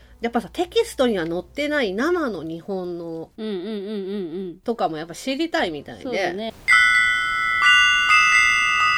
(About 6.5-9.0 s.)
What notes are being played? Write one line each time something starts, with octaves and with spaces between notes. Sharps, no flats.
E6 F#6 B6 C7
B6
D6 F#6 B6 F7
D#6 C7 E7
B6 C7
D#6